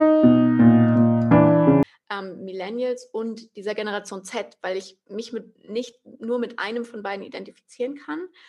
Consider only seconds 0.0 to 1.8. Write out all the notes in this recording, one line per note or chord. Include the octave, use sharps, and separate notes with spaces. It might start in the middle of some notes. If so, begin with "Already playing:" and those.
Already playing: D#4
B2
A#2
A#2
E3 D4
C#3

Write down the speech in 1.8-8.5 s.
ähm, Millennials und dieser Generation Z, weil ich mich mit, nicht nur mit einem von beiden identifizieren kann